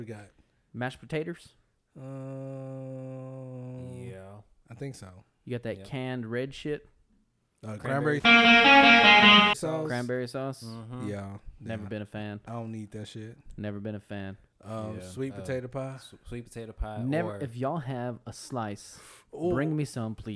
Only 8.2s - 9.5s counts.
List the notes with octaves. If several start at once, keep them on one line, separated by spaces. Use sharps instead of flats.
A#3
A#3
C#4
A#3
G#3
G#3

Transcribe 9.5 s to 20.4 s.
sauce. cranberry sauce. Yeah, Never yeah. been a fan. I don't need that shit. Never been a fan. Um, Yeah. sweet Uh, potato pie. S- sweet potato pie. Never. Or, If y'all have a slice, Ooh. bring me some, please.